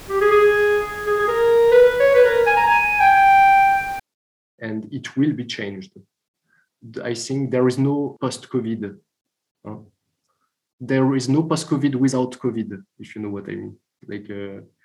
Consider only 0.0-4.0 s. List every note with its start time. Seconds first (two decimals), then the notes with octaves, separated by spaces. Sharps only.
0.09 G4
0.21 G#4
0.31 G#4
1.06 G#4
1.19 G#4
1.28 A#4
1.71 B4
2.00 C#5
2.15 B4
2.25 A#4
2.46 G#5
2.56 A#5
2.66 G#5
3.00 G5